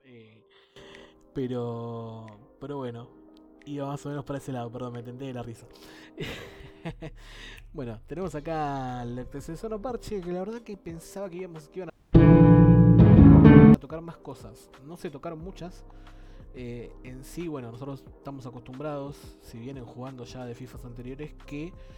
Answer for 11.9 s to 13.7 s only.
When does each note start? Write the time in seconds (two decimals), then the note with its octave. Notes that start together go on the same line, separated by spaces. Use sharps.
12.14 A#1 D3 E3
12.99 B1 G#2 E3
13.17 G#1 D#2 G#2 C#4
13.44 F1 D#2 D3 A3